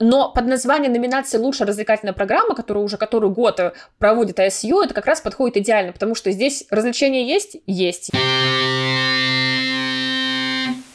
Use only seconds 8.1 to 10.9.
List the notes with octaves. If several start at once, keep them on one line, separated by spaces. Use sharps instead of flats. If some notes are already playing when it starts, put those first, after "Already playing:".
C4 G4